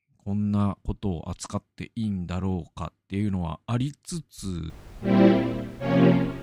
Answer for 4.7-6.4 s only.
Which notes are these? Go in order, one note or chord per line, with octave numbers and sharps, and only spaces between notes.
A#2 G3 C4 E4
C3 F3 A#3 C#4 C#5